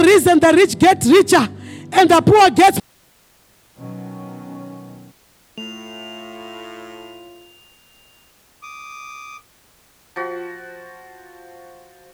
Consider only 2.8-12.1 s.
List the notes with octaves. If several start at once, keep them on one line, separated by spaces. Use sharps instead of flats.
B2 D#3 F#3 C#4
A2 A3 F4 F7
D6 D#6
F3 F#4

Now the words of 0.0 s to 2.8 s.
reason the rich get richer and the poor gets